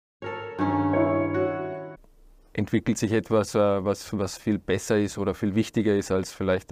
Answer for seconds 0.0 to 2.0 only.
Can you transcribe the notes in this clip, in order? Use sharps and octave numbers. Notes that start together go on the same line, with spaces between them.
A4 A#4 C#5
G2 D#3 C#4
E4 C#5
F#4